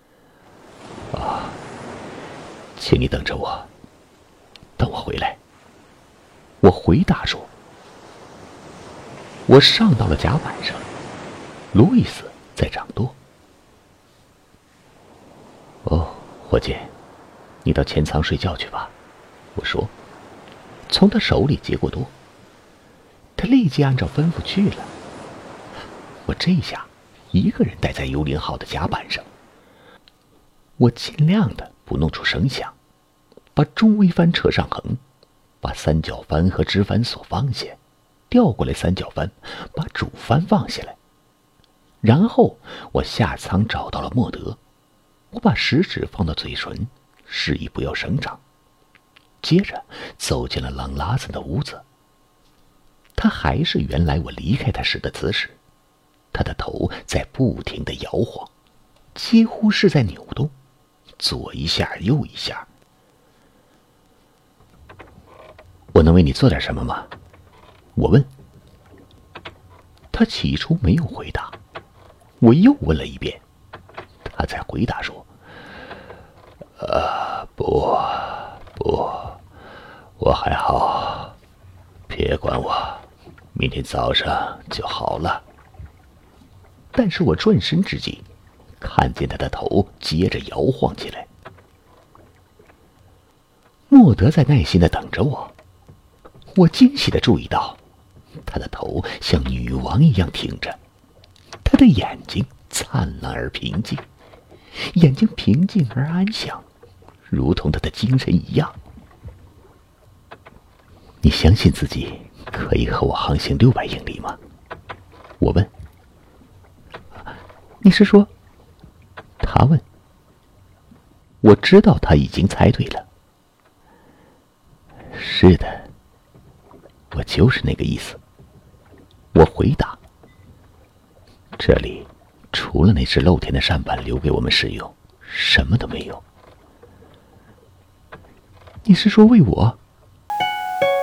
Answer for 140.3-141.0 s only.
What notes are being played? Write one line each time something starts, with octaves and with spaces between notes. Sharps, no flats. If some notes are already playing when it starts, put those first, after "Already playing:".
Already playing: G#5
F#5
C#5